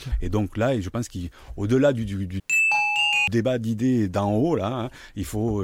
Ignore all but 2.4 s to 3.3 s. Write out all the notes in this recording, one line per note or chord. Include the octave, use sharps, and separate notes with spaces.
E7
G#5
F7
D#7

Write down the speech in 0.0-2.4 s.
Et donc là, je pense qu'au-delà du, du,